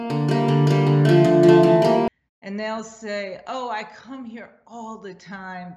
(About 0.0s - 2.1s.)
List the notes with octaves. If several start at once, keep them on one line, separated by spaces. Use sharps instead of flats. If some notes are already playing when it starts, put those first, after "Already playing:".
Already playing: A#3
D3
G3 A#3
D3
G3 A#3
D3
F3 A3
D3
F3
A3
E3
G3 A#3